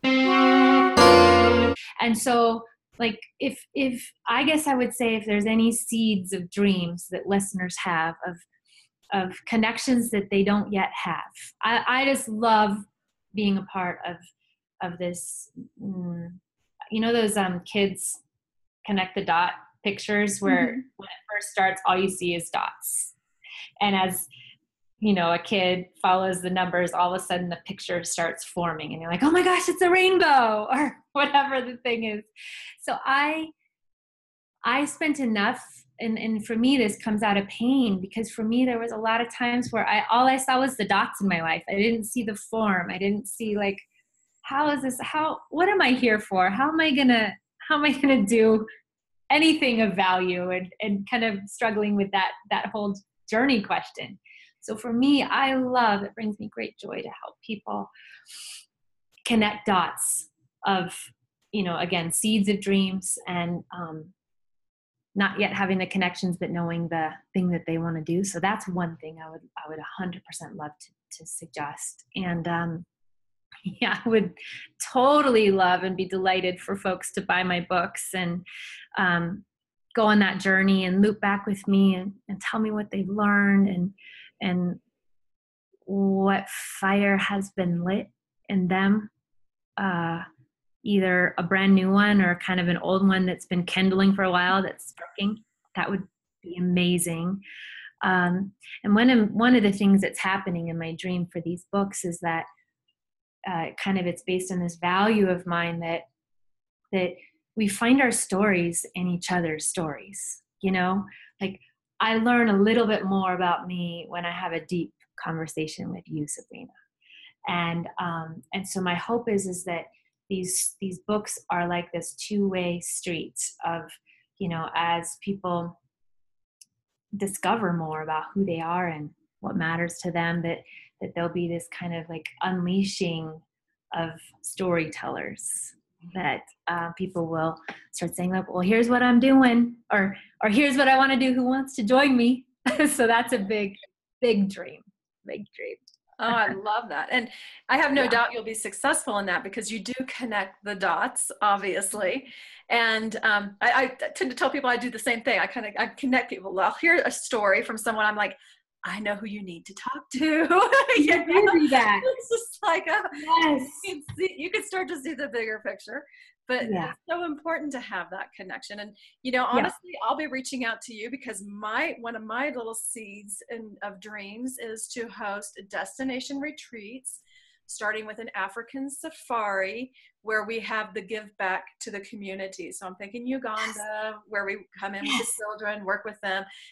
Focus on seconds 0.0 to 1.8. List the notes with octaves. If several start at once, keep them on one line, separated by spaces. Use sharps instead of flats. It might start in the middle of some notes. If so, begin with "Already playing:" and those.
C4
F#4
F2 A#3 C#4 D4 F4 A#4 B4